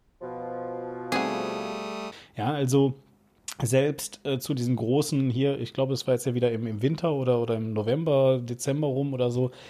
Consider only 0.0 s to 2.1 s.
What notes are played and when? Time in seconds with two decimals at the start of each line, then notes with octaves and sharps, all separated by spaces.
0.22 B2 F3
1.12 G3 A3 C4 G#4 F#5 D#6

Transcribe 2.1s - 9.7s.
Ja, also selbst äh, zu diesen großen hier, ich glaube, es war jetzt ja wieder im, im Winter oder, oder im November, Dezember rum oder so,